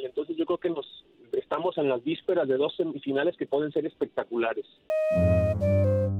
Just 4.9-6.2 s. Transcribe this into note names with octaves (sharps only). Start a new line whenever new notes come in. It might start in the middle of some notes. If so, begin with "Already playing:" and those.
Already playing: D#5
F2 G#2
G2 D5
C5